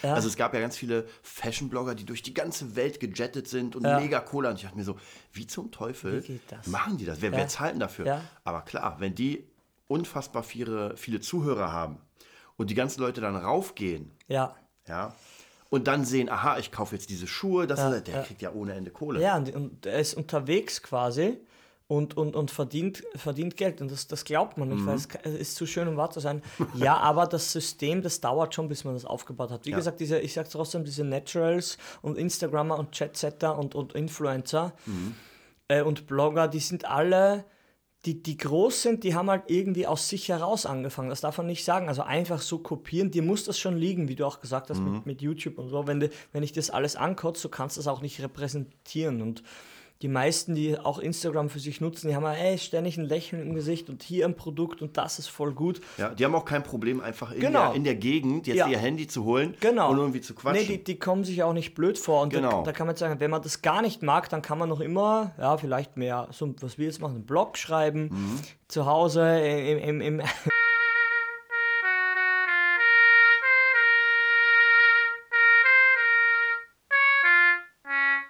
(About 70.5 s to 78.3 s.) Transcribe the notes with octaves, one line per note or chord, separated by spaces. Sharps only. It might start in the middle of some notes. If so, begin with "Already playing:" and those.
Already playing: A#4
A#4
F#4
F#4
F4
A#4
C5
A#4
A#4
C5
A#4
C#5
F4
C#4